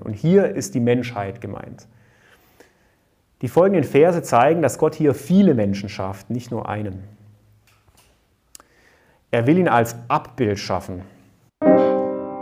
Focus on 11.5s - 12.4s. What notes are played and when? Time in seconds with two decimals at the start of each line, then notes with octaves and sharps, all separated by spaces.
11.62 D#4
11.66 G3 C4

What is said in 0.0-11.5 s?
Und hier ist die Menschheit gemeint. Die folgenden Verse zeigen, dass Gott hier viele Menschen schafft, nicht nur einen. Er will ihn als Abbild schaffen.